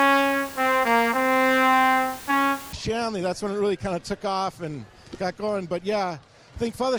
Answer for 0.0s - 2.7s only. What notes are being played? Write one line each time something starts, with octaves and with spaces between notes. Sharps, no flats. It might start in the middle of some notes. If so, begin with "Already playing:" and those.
Already playing: C#4
C4
A#3
C4
C#4